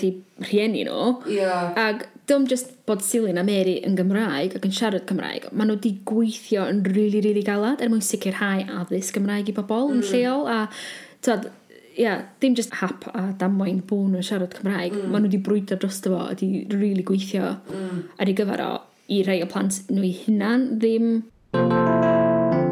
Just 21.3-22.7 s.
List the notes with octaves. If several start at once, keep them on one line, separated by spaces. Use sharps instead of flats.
C3 F3 A#3 A4 C5
A4 C5
E4
E4
D3 F3 C4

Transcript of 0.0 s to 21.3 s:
i rhieni nhw. Yeah. Ac dim just bod Silyn a Mary yn Gymraeg ac yn siarad Cymraeg, maen nhw wedi gweithio yn rili, really, rili really galad er mwyn sicrhau addysg Gymraeg i bobl mm. yn lleol a tyd, yeah, dim just hap a damwain bod nhw'n siarad Cymraeg. Mm. Maen nhw wedi brwydro drosto fo, a wedi rili really gweithio mm. ar ei gyfer o i rei o plant nhw i hunan ddim